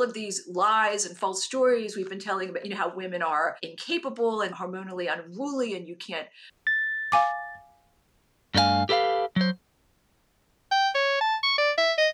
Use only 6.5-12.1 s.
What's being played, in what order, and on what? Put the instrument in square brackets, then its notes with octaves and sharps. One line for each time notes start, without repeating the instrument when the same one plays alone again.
[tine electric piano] A6
[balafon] F5 G#5 D6
[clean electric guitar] G2 A3 D4 D#4 F5 G#5
G4 A4 B4 E5 F5
F#3 C5
[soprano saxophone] G5
C#5
A5
C#6
D5
E5
D#5